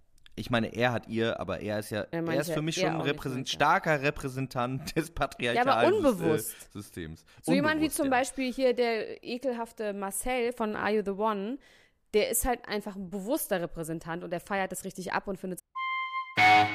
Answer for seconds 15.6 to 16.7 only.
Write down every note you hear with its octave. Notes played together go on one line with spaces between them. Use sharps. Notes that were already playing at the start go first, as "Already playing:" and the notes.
C6
G#2 F#5 C#7